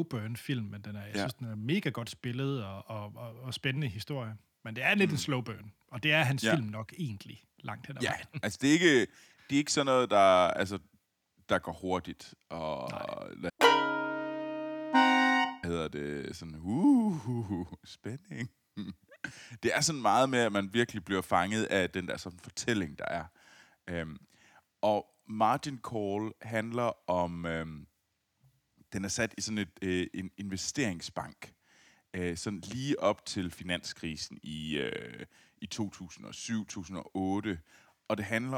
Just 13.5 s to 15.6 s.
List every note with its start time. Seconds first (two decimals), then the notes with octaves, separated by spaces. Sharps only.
13.61 C#3 D#4 A#4 B5
14.94 C4 F#5 A#5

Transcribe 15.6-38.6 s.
hedder det, sådan, uh, uh, uh, spænding. Det er sådan meget med, at man virkelig bliver fanget af den der sådan fortælling, der er. Øhm, og Margin Call handler om, øhm, den er sat i sådan et, øh, en investeringsbank, øh, sådan lige op til finanskrisen i, øh, i 2007-2008. Og det handler